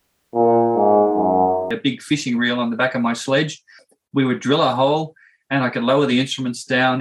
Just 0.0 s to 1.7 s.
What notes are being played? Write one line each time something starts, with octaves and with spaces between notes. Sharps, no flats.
A#2
G#2
F#2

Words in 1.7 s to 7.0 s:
a big fishing reel on the back of my sledge. We would drill a hole, and I could lower the instruments down